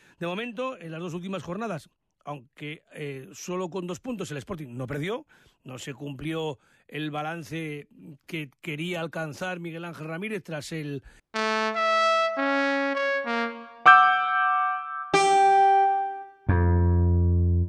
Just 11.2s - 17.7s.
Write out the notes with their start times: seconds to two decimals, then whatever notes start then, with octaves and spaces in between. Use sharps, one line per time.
11.35 A3
11.76 E5
12.38 C#4
12.95 C#5
13.26 A#3
13.86 F#5 D6 E6 G6
15.14 G4
16.49 F2